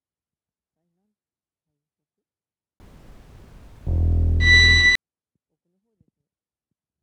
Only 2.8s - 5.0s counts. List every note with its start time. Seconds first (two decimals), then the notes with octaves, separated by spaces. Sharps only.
3.87 E1
4.43 B6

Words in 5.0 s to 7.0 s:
奥の方です。